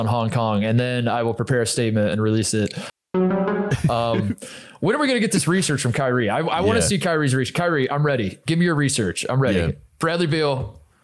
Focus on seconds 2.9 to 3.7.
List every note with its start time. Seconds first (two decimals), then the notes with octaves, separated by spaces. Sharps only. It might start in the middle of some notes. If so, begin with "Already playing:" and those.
3.14 F#3
3.30 G3
3.47 G#3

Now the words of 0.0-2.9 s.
on Hong Kong, and then I will prepare a statement and release it.